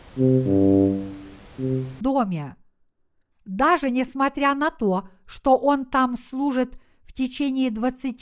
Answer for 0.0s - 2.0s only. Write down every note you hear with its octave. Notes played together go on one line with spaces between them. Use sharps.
C3
G2
C3